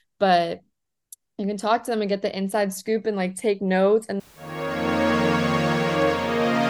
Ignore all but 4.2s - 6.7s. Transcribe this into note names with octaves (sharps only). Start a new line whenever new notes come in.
F2 D#3 A#3 C#5
C#3 F3 A#3 D#5
F5